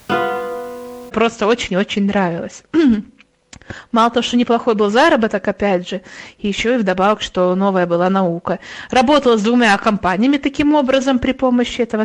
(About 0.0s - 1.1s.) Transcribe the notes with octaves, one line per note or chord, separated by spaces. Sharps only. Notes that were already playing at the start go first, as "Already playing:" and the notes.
B3 F4 B4